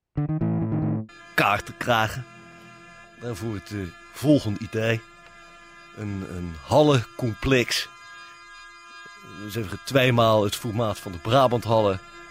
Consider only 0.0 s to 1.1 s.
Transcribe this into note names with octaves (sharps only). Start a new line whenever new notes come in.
D3
D#3
A2 E3
A2
D#3
A2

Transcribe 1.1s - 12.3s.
kaart te krijgen. Daarvoor het eh, volgende idee. Een, een hallencomplex. Dus even tweemaal het formaat van de Brabanthallen.